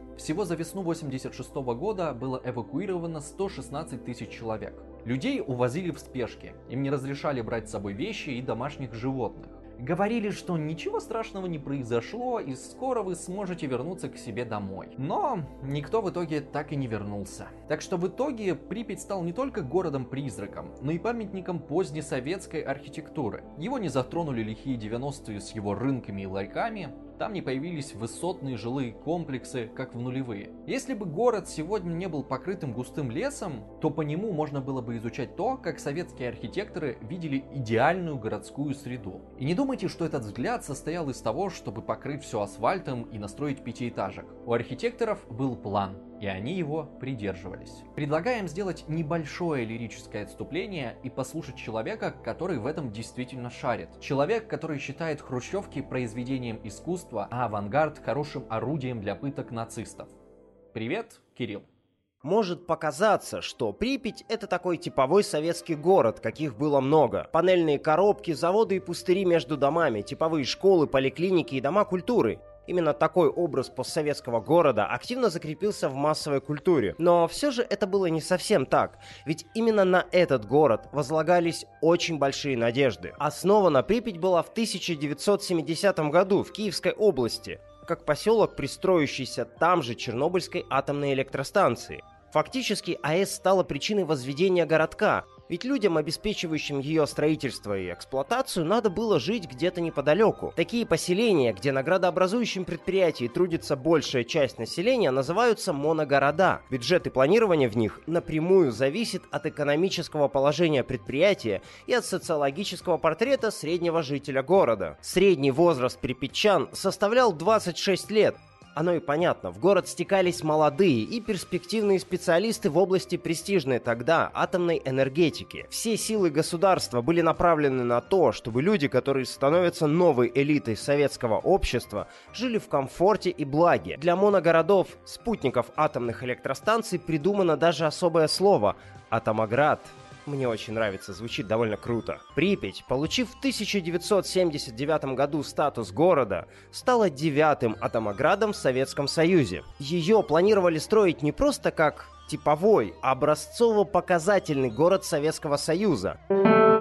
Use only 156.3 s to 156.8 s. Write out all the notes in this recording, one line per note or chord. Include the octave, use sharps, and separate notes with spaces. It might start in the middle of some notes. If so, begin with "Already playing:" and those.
Already playing: G3
A3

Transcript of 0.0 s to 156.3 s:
Всего за весну 86 года было эвакуировано 116 тысяч человек. Людей увозили в спешке, им не разрешали брать с собой вещи и домашних животных. Говорили, что ничего страшного не произошло и скоро вы сможете вернуться к себе домой. Но никто в итоге так и не вернулся. Так что в итоге Припять стал не только городом-призраком, но и памятником позднесоветской архитектуры. Его не затронули лихие 90-е с его рынками и ларьками, там не появились высотные жилые комплексы, как в нулевые. Если бы город сегодня не был покрытым густым лесом, то по нему можно было бы изучать то, как советские архитекторы видели идеальную городскую среду. И не думайте, что этот взгляд состоял из того, чтобы покрыть все асфальтом и настроить пятиэтажек. У архитекторов был план, и они его придерживались. Предлагаем сделать небольшое лирическое отступление и послушать человека, который в этом действительно шарит. Человек, который считает хрущевки произведением искусства, а авангард хорошим орудием для пыток нацистов. Привет, Кирилл. Может показаться, что Припять— это такой типовой советский город, каких было много. Панельные коробки, заводы и пустыри между домами, типовые школы, поликлиники и дома культуры. Именно такой образ постсоветского города активно закрепился в массовой культуре. Но все же это было не совсем так, ведь именно на этот город возлагались очень большие надежды. Основана Припять была в 1970 году в Киевской области, как поселок, пристроившийся там же Чернобыльской атомной электростанции. Фактически АЭС стала причиной возведения городка, Ведь людям, обеспечивающим ее строительство и эксплуатацию, надо было жить где-то неподалеку. Такие поселения, где на градообразующем предприятии трудится большая часть населения, называются моногорода. Бюджет и планирование в них напрямую зависит от экономического положения предприятия и от социологического портрета среднего жителя города. Средний возраст припятчан составлял 26 лет, оно и понятно, в город стекались молодые и перспективные специалисты в области престижной тогда атомной энергетики. Все силы государства были направлены на то, чтобы люди, которые становятся новой элитой советского общества, жили в комфорте и благе. Для моногородов, спутников атомных электростанций придумано даже особое слово– «атомоград». Мне очень нравится, звучит довольно круто. Припять, получив в 1979 году статус города, стала девятым атомоградом в Советском Союзе. Ее планировали строить не просто как типовой, а образцово-показательный город Советского Союза.